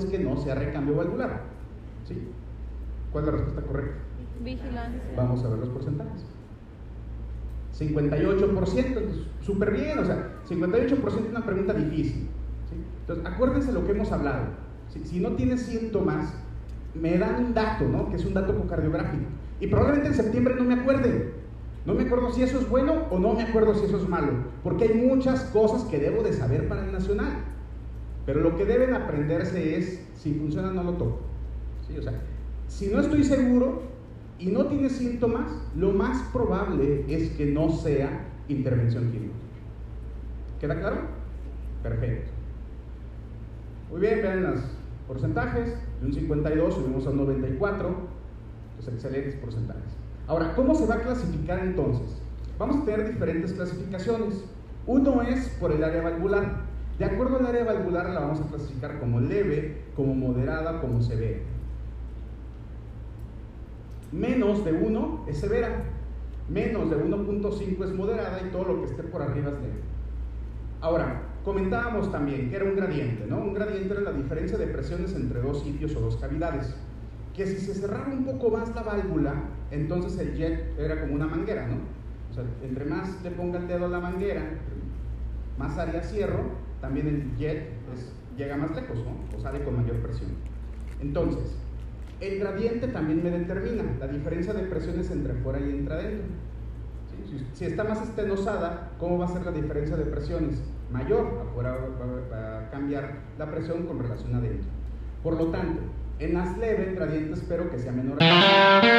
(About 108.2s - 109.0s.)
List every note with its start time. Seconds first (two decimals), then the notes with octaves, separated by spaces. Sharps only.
108.21 E3
108.30 F3
108.41 G3
108.83 A#3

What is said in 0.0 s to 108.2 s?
que no sea recambio valvular. ¿Sí? ¿Cuál es la respuesta correcta? Vigilancia. Vamos a ver los porcentajes. 58%, súper bien, o sea, 58% es una pregunta difícil. Entonces, acuérdense lo que hemos hablado. Si, no tienes síntomas, me dan un dato, ¿no? Que es un dato cardiográfico. Y probablemente en septiembre no me acuerde. No me acuerdo si eso es bueno o no me acuerdo si eso es malo. Porque hay muchas cosas que debo de saber para el nacional. Pero lo que deben aprenderse es, si funciona no lo toco. ¿Sí? O sea, si no estoy seguro, y no tiene síntomas, lo más probable es que no sea intervención quirúrgica. ¿Queda claro? Perfecto. Muy bien, vean los porcentajes. De un 52 subimos a un 94 Los excelentes porcentajes. Ahora, ¿cómo se va a clasificar entonces? Vamos a tener diferentes clasificaciones. Uno es por el área valvular. De acuerdo al área valvular la vamos a clasificar como leve, como moderada, como severa. Menos de 1 es severa, menos de 1.5 es moderada y todo lo que esté por arriba es leve. Ahora, comentábamos también que era un gradiente, ¿no? Un gradiente era la diferencia de presiones entre dos sitios o dos cavidades. Que si se cerrara un poco más la válvula, entonces el jet era como una manguera, ¿no? O sea, entre más le ponga el dedo a la manguera, más área cierro, también el jet llega más lejos, ¿no? O sale con mayor presión. Entonces, el gradiente también me determina la diferencia de presiones entre fuera y entre adentro. Si, está más estenosada, ¿cómo va a ser la diferencia de presiones? Mayor, afuera va, a cambiar la presión con relación adentro. Por lo tanto, en las leve, el gradiente espero que sea menor